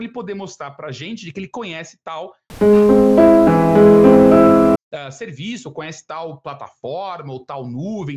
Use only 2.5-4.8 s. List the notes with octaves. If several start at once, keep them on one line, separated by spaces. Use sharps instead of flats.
G#3
C4
E4
E3
G#3
C4
E4